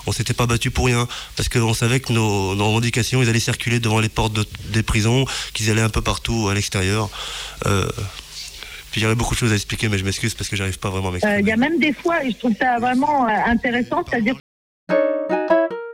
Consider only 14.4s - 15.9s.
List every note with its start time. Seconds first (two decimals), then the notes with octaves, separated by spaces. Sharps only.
14.89 D4 D#4 A4 C#5
15.29 D#4 F#4 G#5
15.50 E4 C#5 E5 B5
15.70 A#4